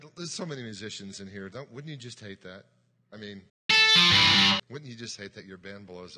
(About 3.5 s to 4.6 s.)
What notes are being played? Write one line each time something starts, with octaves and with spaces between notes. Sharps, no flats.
A4
F3
G2 E3
G2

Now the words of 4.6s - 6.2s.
wouldn't you just hate that your band blows